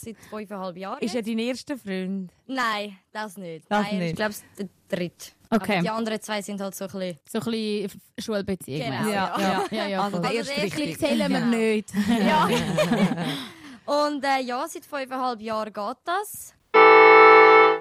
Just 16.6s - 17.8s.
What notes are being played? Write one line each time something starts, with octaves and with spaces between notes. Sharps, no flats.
E3 G4 A4